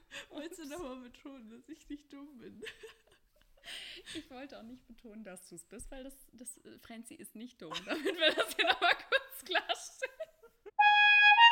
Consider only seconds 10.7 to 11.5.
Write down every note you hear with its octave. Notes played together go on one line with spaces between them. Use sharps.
G#5
A#5